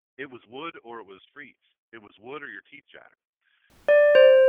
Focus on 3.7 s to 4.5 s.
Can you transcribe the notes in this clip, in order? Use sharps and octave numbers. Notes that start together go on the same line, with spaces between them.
D5
C5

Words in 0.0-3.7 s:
It was wood or it was freeze. It was wood or your teeth chatter.